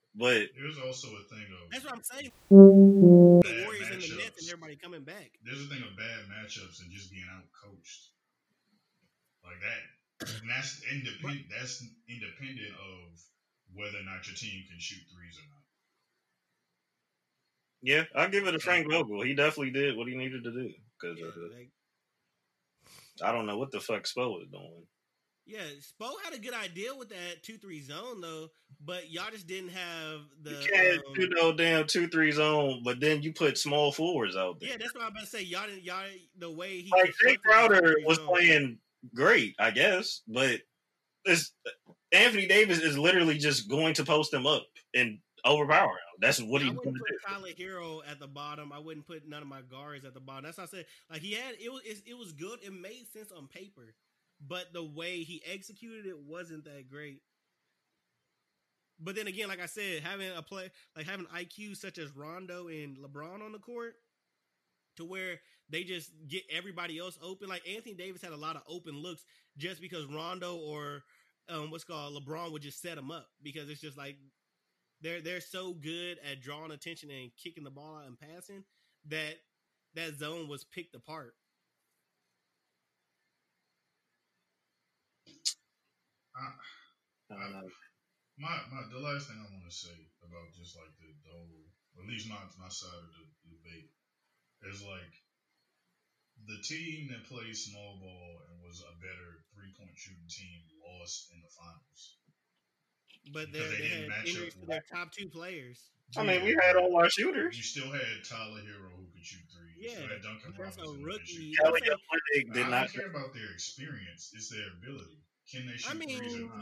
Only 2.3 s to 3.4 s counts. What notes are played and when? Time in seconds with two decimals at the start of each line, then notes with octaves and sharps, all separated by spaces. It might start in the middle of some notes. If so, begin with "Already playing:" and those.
2.51 G3
3.01 F3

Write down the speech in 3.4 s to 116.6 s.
The bad Warriors and the Nets and everybody coming back. There's a thing of bad matchups and just being out coached like that. And that's independent. That's independent of whether or not your team can shoot threes or not. yeah, I'll give it to Frank Vogel. He definitely did what he needed to do because Yeah, uh, like, I don't know what the fuck Spo was doing. yeah, Spo had a good idea with that two three zone though, but y'all just didn't have the. You can't um, do no damn two three zone, but then you put small forwards out there. yeah, that's what I'm about to say. Y'all didn't. Y'all the way he like Jae Crowder was zone. playing great, I guess, but this Anthony Davis is literally just going to post him up and overpower him. That's what Yeah, I he's going wouldn't put. Tyler Herro at the bottom. I wouldn't put none of my guards at the bottom. That's what I said. Like he had it was it, it was good. It made sense on paper, but the way he executed it wasn't that great. But then again, like I said, having a play like having IQ such as Rondo and LeBron on the court, to where they just get everybody else open. Like Anthony Davis had a lot of open looks just because Rondo or um, what's called LeBron would just set him up because it's just like they're they're so good at drawing attention and kicking the ball out and passing that that zone was picked apart. I, I my, my, the last thing I want to say about just like the, the whole, at least my, my side of the debate, is like the team that played small ball and was a better three point shooting team lost in the finals. But they they they didn't had match injuries up to their top two players. I mean, we had all our shooters. You still had Tyler Herro who could shoot threes. You Yeah, still had Duncan that's a Robinson. who could rookie. shoot Kelly Olynyk did I not. don't care about their experience. It's their ability. Can they shoot I mean, threes or not?